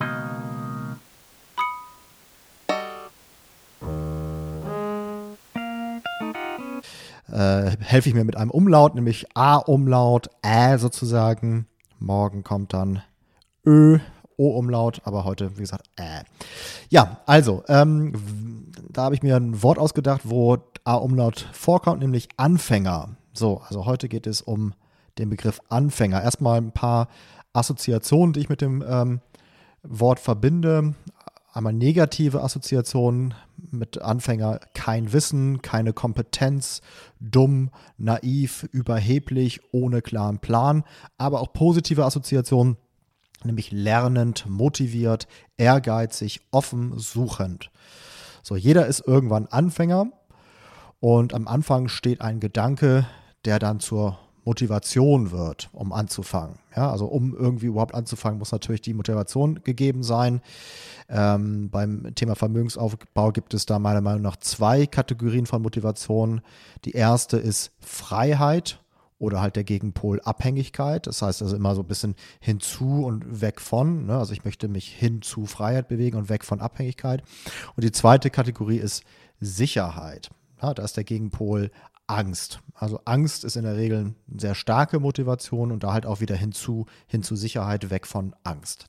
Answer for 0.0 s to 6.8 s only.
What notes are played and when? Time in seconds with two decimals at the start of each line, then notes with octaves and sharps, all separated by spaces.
0.01 C#2 B2 D#3 A#3 D#4 D#5
1.58 B5 D#6 C#7
2.69 G3 F#4 A4 D#5
3.81 D#2
4.66 G#3
5.56 A#3 F5
6.06 F5
6.20 A3 D#4
6.34 D#4 F4 G4 F#5
6.58 B3 C#4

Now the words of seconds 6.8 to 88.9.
äh, helfe ich mir mit einem Umlaut, nämlich A-Umlaut, Ä sozusagen. Morgen kommt dann Ö, O-Umlaut, aber heute, wie gesagt, Ä. Ja, also, ähm, da habe ich mir ein Wort ausgedacht, wo A-Umlaut vorkommt, nämlich Anfänger. So, also heute geht es um den Begriff Anfänger. Erstmal ein paar Assoziationen, die ich mit dem ähm, Wort verbinde. Einmal negative Assoziationen mit Anfänger, kein Wissen, keine Kompetenz, dumm, naiv, überheblich, ohne klaren Plan. Aber auch positive Assoziationen, nämlich lernend, motiviert, ehrgeizig, offen, suchend. So, jeder ist irgendwann Anfänger und am Anfang steht ein Gedanke, der dann zur Motivation wird, um anzufangen. Ja, also um irgendwie überhaupt anzufangen, muss natürlich die Motivation gegeben sein. Ähm, beim Thema Vermögensaufbau gibt es da meiner Meinung nach zwei Kategorien von Motivation. Die erste ist Freiheit oder halt der Gegenpol Abhängigkeit. Das heißt also immer so ein bisschen hinzu und weg von. Ne? Also ich möchte mich hin zu Freiheit bewegen und weg von Abhängigkeit. Und die zweite Kategorie ist Sicherheit. Ja, da ist der Gegenpol Angst. Also Angst ist in der Regel eine sehr starke Motivation und da halt auch wieder hinzu, hin zu Sicherheit, weg von Angst.